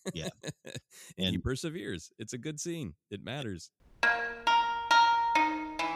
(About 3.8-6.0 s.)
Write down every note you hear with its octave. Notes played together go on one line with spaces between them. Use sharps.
A#3
A#4
A#4
D#4
E3